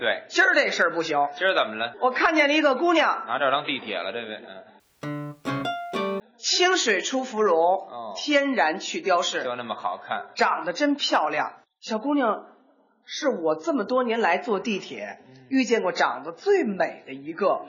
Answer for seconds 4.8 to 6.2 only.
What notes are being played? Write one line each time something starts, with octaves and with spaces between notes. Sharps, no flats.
D3
C2 C#3 C#4 C5
F5
G3 A3 D5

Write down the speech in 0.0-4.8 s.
对，今儿这事儿不行，今儿怎么了？我看见了一个姑娘，拿这儿当地铁了，这位，嗯，